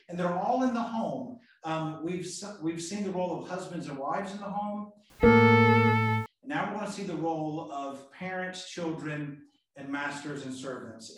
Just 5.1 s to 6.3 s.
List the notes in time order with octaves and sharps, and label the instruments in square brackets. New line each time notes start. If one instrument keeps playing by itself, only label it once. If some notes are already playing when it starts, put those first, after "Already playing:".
[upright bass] A2 [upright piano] A#3 [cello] A4